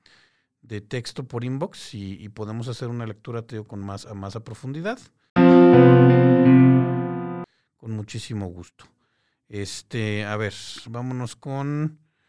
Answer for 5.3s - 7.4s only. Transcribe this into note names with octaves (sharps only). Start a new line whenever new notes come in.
F3 C4
C3 B3
C4
C3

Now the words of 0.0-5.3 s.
de, texto por inbox y, podemos hacer una lectura, te con más, a más a profundidad,